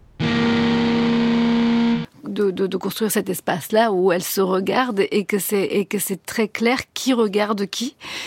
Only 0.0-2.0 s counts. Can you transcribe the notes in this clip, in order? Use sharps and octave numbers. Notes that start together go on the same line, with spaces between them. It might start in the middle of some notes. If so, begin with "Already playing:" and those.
E3 A#3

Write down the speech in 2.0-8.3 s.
de, de, de construire cet espace-là où elles se regardent et que c'est et que c'est très clair qui regarde qui.